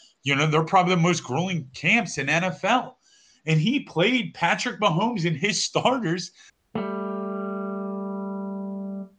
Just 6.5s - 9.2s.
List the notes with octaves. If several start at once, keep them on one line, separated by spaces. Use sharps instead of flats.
G3 A3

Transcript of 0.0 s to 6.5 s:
You know, they're probably the most grueling camps in NFL. And he played Patrick Mahomes and his starters